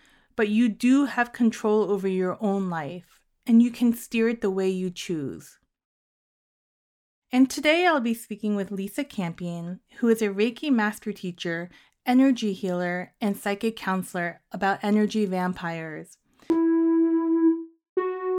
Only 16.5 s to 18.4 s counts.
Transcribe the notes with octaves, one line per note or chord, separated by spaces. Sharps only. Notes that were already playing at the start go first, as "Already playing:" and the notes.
Already playing: E4
F#4